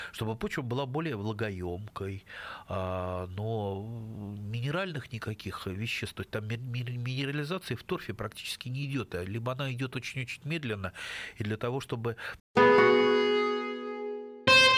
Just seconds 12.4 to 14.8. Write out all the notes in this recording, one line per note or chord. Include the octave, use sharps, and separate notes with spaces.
B3 G#4
F#4
C5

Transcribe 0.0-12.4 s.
чтобы почва была более влагоемкой, а, но минеральных никаких веществ, то есть там минерализации в торфе практически не идет, а либо она идет очень-очень медленно, и для того, чтобы